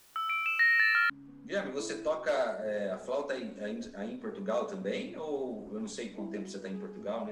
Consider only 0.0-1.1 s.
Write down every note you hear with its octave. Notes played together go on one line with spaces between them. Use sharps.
E6
D7
E7
A#6
A6
F6